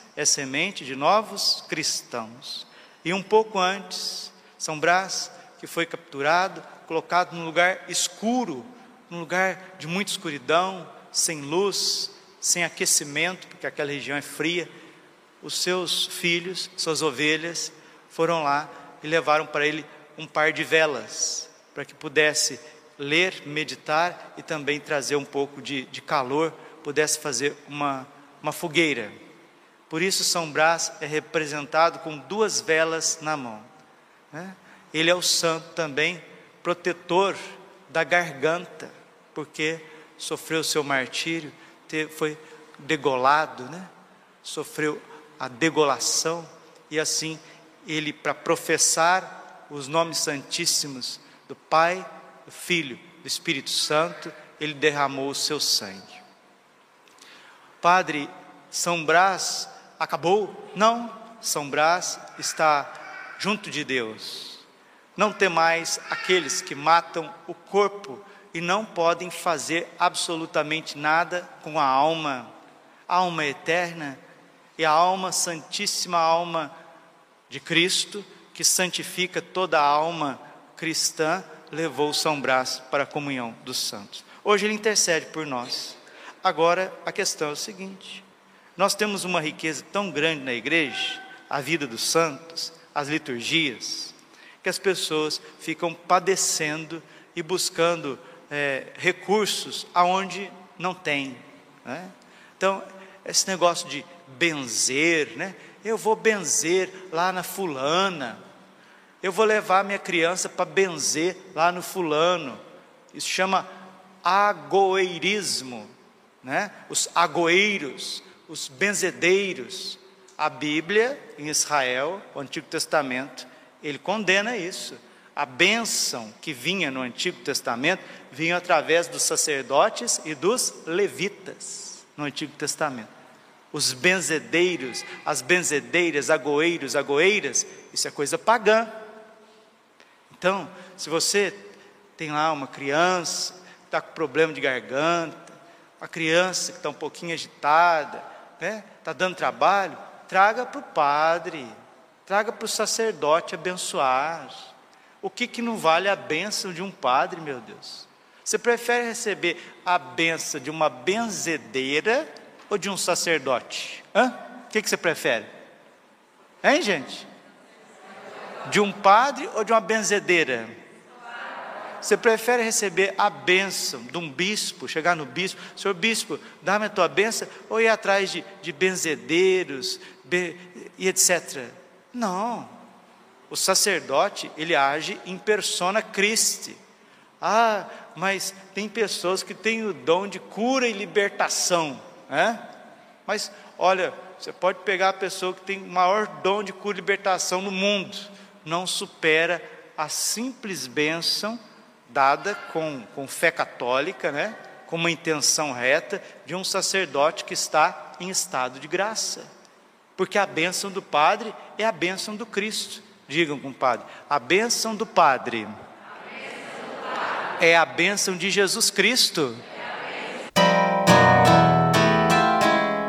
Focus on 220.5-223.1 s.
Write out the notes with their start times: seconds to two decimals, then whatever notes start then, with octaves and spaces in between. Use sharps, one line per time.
220.56 F3 G3 C4 A#4 D#5 B5
221.07 F#2 B2 F#3 G3 A#3 F#4
221.45 E2 E4 A4 E5
221.93 A3 B3 E4 F#4 G4 A4
222.30 F4 G4 E5 G5
222.61 G#3 C#4 E4